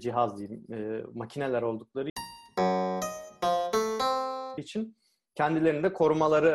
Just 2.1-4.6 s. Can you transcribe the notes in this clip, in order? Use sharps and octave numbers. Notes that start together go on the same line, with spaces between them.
A#5
F#2
D#5
F3
A3
C4